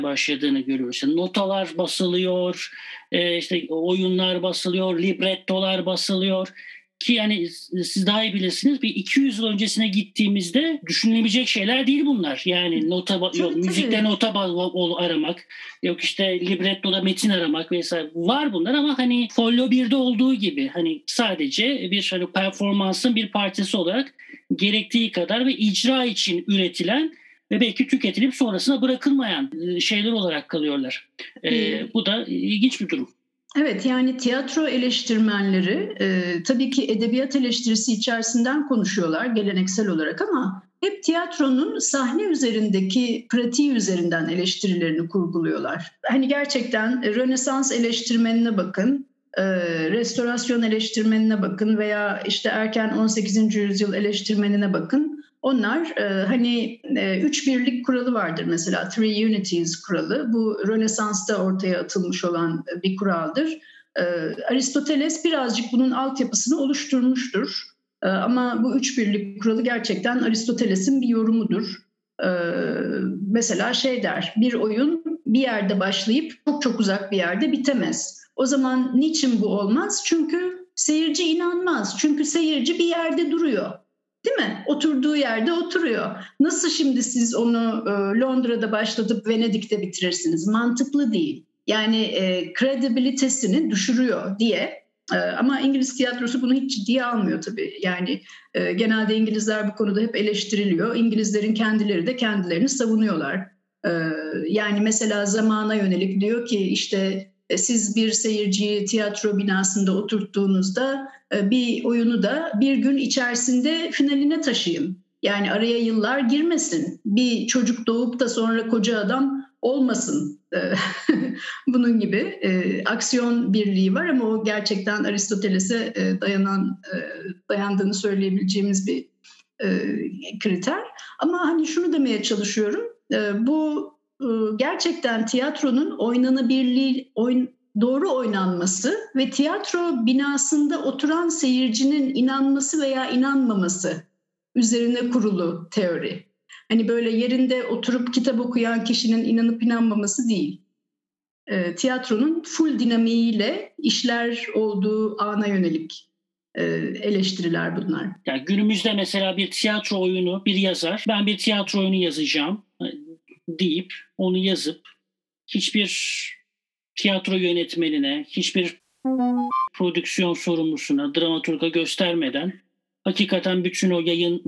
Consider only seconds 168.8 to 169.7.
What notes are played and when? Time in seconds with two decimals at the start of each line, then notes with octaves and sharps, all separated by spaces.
169.05 C4
169.18 B3 F#5
169.37 G#5
169.51 C6 D6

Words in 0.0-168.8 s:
başladığını görüyoruz. Yani notalar basılıyor, e, işte oyunlar basılıyor, librettolar basılıyor ki yani siz daha iyi bilirsiniz bir 200 yıl öncesine gittiğimizde düşünülebilecek şeyler değil bunlar. Yani nota yok tabii. müzikte nota aramak, yok işte librettoda metin aramak vesaire var bunlar ama hani Folio 1'de olduğu gibi hani sadece bir hani performansın bir parçası olarak gerektiği kadar ve icra için üretilen ve belki tüketilip sonrasına bırakılmayan şeyler olarak kalıyorlar. Ee, bu da ilginç bir durum. Evet yani tiyatro eleştirmenleri e, tabii ki edebiyat eleştirisi içerisinden konuşuyorlar geleneksel olarak ama hep tiyatronun sahne üzerindeki pratiği üzerinden eleştirilerini kurguluyorlar. Hani gerçekten Rönesans eleştirmenine bakın, e, restorasyon eleştirmenine bakın veya işte erken 18. yüzyıl eleştirmenine bakın. Onlar e, hani e, üç birlik kuralı vardır mesela Three Unities kuralı. Bu Rönesans'ta ortaya atılmış olan bir kuraldır. E, Aristoteles birazcık bunun altyapısını oluşturmuştur. E, ama bu üç birlik kuralı gerçekten Aristoteles'in bir yorumudur. E, mesela şey der, bir oyun bir yerde başlayıp çok çok uzak bir yerde bitemez. O zaman niçin bu olmaz? Çünkü seyirci inanmaz. Çünkü seyirci bir yerde duruyor. Değil mi? Oturduğu yerde oturuyor. Nasıl şimdi siz onu e, Londra'da başlatıp Venedik'te bitirirsiniz? Mantıklı değil. Yani e, düşürüyor diye. E, ama İngiliz tiyatrosu bunu hiç ciddiye almıyor tabii. Yani e, genelde İngilizler bu konuda hep eleştiriliyor. İngilizlerin kendileri de kendilerini savunuyorlar. Yani mesela zamana yönelik diyor ki işte siz bir seyirciyi tiyatro binasında oturttuğunuzda bir oyunu da bir gün içerisinde finaline taşıyın. Yani araya yıllar girmesin. Bir çocuk doğup da sonra koca adam olmasın. Bunun gibi aksiyon birliği var ama o gerçekten Aristoteles'e dayanan dayandığını söyleyebileceğimiz bir kriter. Ama hani şunu demeye çalışıyorum. Bu gerçekten tiyatronun oynanabilirliği, oyn, doğru oynanması ve tiyatro binasında oturan seyircinin inanması veya inanmaması üzerine kurulu teori. Hani böyle yerinde oturup kitap okuyan kişinin inanıp inanmaması değil. E, tiyatronun full dinamiğiyle işler olduğu ana yönelik e, eleştiriler bunlar. Yani günümüzde mesela bir tiyatro oyunu bir yazar, ben bir tiyatro oyunu yazacağım e, deyip onu yazıp hiçbir tiyatro yönetmenine, hiçbir